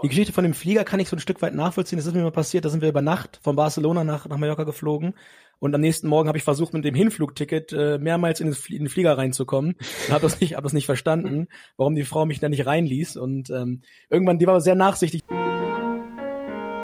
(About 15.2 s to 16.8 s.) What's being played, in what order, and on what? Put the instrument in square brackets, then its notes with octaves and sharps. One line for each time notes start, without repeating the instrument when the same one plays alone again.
[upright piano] F3 [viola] A#4
[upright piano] F3
G#3
A#3
C#4
[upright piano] G#3 [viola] A#4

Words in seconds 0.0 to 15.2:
Die Geschichte von dem Flieger kann ich so ein Stück weit nachvollziehen. Das ist mir mal passiert. Da sind wir über Nacht von Barcelona nach, nach Mallorca geflogen. Und am nächsten Morgen habe ich versucht, mit dem Hinflugticket äh, mehrmals in den, Flieger reinzukommen. Und habe das nicht, hab das nicht verstanden, warum die Frau mich da nicht reinließ. Und ähm, irgendwann, die war sehr nachsichtig.